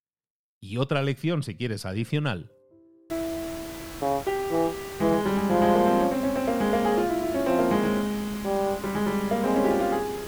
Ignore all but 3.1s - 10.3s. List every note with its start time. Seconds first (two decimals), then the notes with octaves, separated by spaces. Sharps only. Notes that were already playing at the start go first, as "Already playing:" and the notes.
Already playing: E4
4.02 C#3
4.27 G4
4.51 E3
5.00 E3 G#3
5.12 G#3
5.26 G3
5.37 G#3
5.50 F3 G#3
5.62 G#3
5.75 A#3
5.86 C4
5.99 C#4
6.11 C4
6.23 C#4
6.36 C4
6.48 A#3
6.60 G#3
6.73 A#3
6.85 G#4
6.97 F4
7.10 E4
7.22 E4
7.34 C#4
7.46 F3 C4
7.59 A#3
7.71 G#3
7.84 G#3
8.45 G3
8.84 G3
8.95 G#3
9.06 G3
9.31 A#3
9.44 G#3 C4
9.56 C#4
9.64 G4
9.68 F4
9.80 F4
9.92 G#4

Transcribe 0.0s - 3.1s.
Y otra lección, si quieres, adicional,